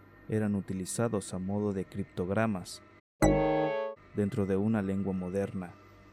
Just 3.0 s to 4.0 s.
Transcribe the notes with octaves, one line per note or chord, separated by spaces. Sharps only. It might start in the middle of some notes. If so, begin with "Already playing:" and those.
G#1 G#2 D#3 A3 G#4 C#5 B6